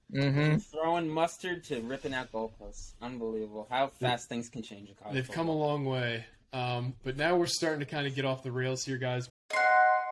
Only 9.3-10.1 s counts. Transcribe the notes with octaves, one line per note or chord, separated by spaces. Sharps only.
D#5 F#5 C6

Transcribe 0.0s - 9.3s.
Mm-hmm. Throwing mustard to ripping out goalposts. Unbelievable. How fast things can change in college. They've come a long way. Um, but now we're starting to kind of get off the rails here, guys.